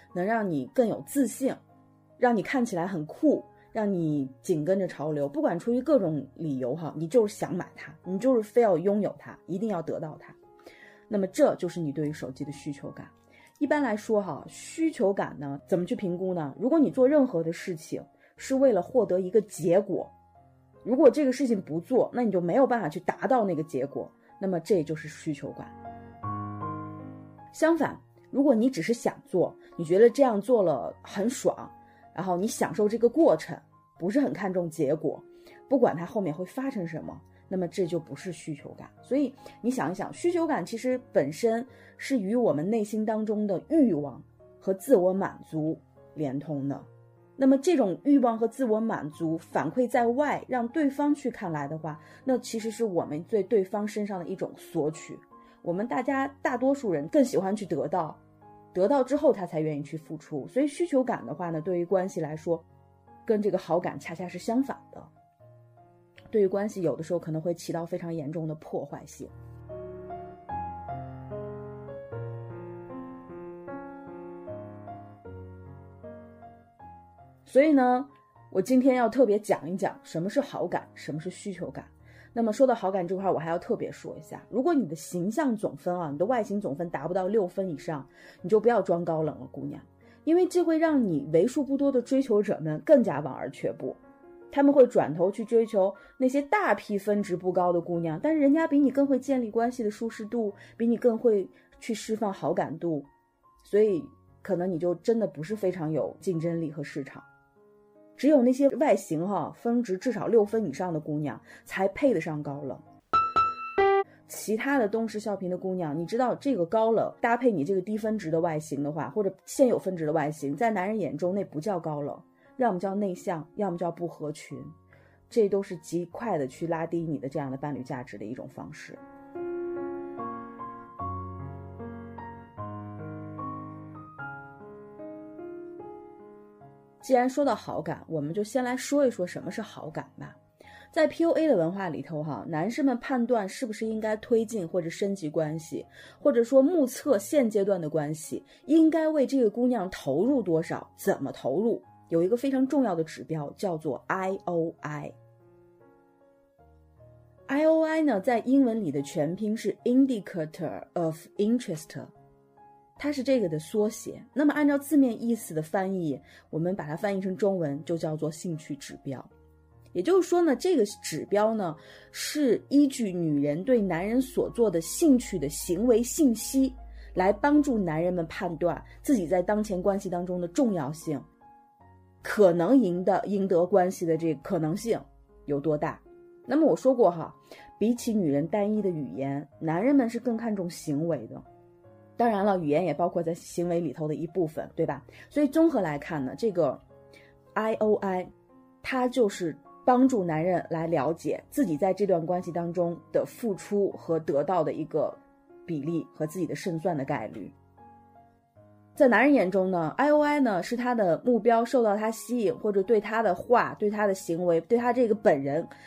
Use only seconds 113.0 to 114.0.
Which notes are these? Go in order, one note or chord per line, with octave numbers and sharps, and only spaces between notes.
E6
E6
G4